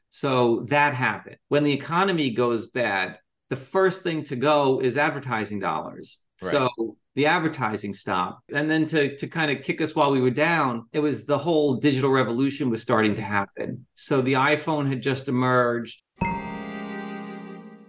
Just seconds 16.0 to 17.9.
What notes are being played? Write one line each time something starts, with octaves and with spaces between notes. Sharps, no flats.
F3 G#3 A3 C#4 G4 A#4 A#5 C7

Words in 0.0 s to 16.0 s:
So that happened. When the economy goes bad, the first thing to go is advertising dollars. Right. So the advertising stopped. And then to to kind of kick us while we were down, it was the whole digital revolution was starting to happen. So the iPhone had just emerged.